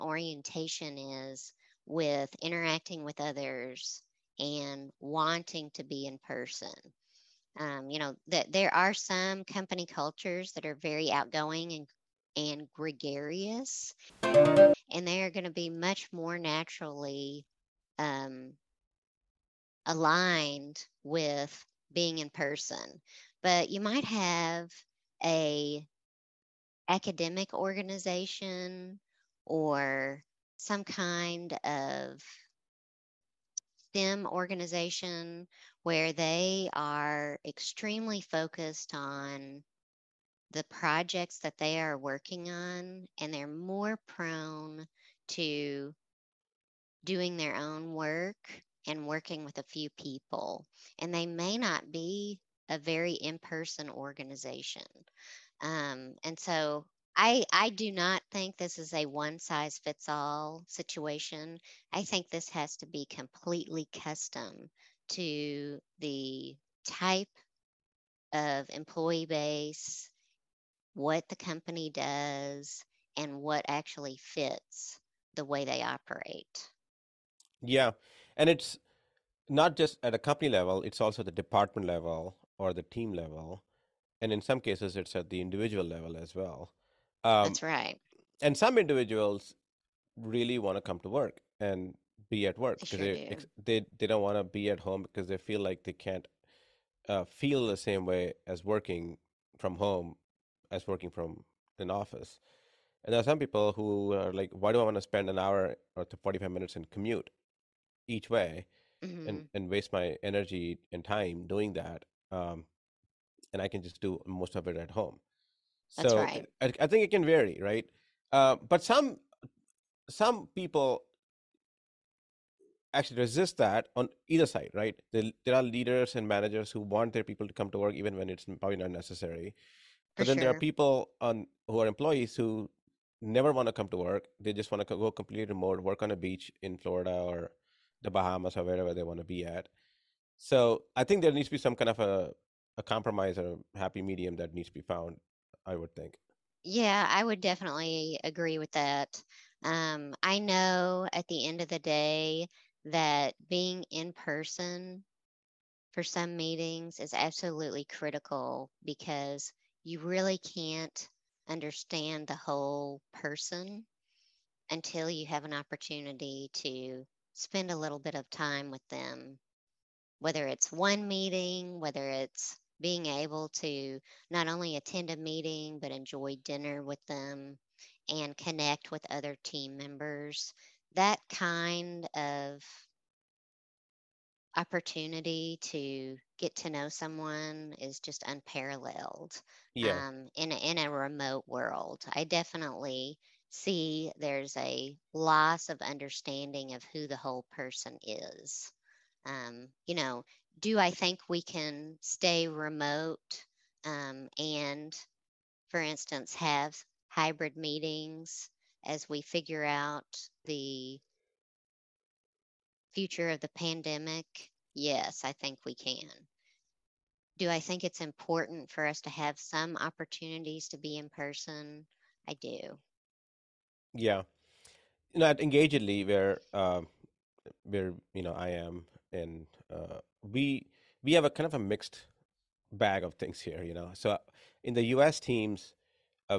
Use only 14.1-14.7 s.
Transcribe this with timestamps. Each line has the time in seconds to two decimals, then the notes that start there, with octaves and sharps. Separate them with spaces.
14.23 A3 C4 F4
14.34 D3
14.38 D4
14.45 D#3
14.52 G3 C5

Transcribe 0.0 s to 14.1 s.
orientation is with interacting with others and wanting to be in person. Um, you know, that there are some company cultures that are very outgoing and and gregarious,